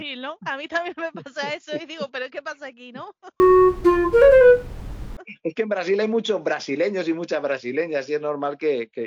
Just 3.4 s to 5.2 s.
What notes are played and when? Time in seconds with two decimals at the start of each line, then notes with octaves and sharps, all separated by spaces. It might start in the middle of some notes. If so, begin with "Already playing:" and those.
Already playing: F#4
3.85 F4
4.13 A#4
4.22 C#5
4.31 C5
4.41 B4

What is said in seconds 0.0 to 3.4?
Brasil, ¿no? A mí también me pasa eso y digo, pero ¿qué pasa aquí, no?